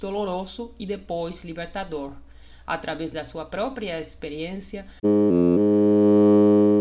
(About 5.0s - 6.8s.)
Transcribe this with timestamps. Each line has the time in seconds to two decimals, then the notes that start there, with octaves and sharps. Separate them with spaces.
5.04 G#2
5.31 F2
5.57 G#2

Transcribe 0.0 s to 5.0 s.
doloroso e depois libertador. Através da sua própria experiência,